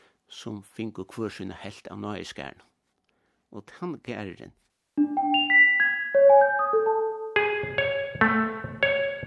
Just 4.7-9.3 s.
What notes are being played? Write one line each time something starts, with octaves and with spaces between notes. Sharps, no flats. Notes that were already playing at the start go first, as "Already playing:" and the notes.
D4
G5
F7
B6
G#6
C#5
G#5
G6
D#6
A4
A5
G#4
C#5
A3
C#5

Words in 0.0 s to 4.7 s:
som finko kvørsina helt av nøyeskæren og han gæren,